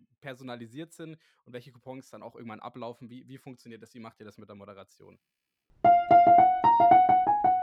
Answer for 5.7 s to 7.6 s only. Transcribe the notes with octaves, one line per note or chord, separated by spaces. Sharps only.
F5
F5
F5
F#5
A#5
F5
F#5
F#5
G#5
F#5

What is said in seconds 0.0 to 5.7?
personalisiert sind und welche Coupons dann auch irgendwann ablaufen? Wie, wie funktioniert das? Wie macht ihr das mit der Moderation?